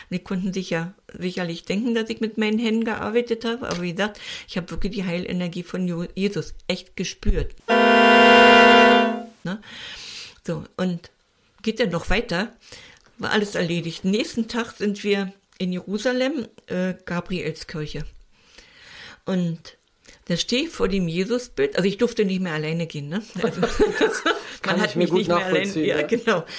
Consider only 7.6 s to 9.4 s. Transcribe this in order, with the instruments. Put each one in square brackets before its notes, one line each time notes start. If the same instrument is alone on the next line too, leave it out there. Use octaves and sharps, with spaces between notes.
[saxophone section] A3 B3 G4 A#4 B4 F5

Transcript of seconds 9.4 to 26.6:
Ne? So, und geht dann noch weiter, war alles erledigt. Nächsten Tag sind wir in Jerusalem, äh, Gabrielskirche. Und da stehe ich vor dem Jesusbild, also ich durfte nicht mehr alleine gehen, ne? Also, man hat mich nicht mehr alleine, ja, ja, genau.